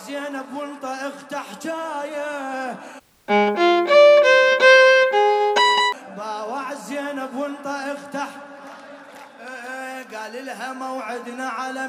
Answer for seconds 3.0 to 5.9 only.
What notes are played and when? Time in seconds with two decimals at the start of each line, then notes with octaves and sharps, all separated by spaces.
3.28 G#3
3.57 F4
3.88 D5
4.24 C5
4.61 C5
5.14 G#4
5.57 B5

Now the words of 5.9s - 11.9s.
باوع زينب وانت اخته قال لها موعدنا على